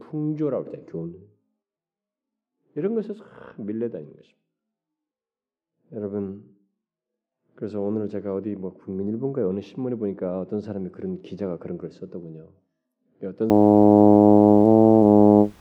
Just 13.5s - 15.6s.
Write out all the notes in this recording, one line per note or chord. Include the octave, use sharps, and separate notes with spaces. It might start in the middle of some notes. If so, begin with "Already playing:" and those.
Already playing: G#2
A2
G#2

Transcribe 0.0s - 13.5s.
풍조라고 그러잖아요. 교훈. 이런 것에서 밀려다니는 것입니다. 여러분 그래서 오늘 제가 어디 뭐 국민일보인가 어느 신문에 보니까 어떤 사람이 그런 기자가 그런 걸 썼더군요. 어떤